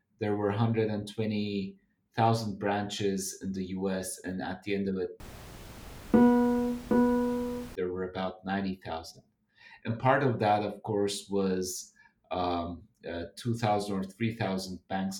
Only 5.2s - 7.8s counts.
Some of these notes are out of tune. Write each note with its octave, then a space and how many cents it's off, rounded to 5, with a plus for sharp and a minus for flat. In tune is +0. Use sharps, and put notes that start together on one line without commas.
B3 -30
B3 -20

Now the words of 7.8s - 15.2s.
there were about 90,000. And part of that, of course, was um, uh, 2,000 or 3,000 banks